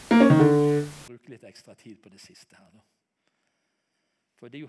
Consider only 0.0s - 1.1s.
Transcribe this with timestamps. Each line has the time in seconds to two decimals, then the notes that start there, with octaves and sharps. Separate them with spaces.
0.11 A#3
0.20 C#4
0.30 D#3
0.39 D3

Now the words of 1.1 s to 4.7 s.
bruke litt ekstra tid på det siste. her. For det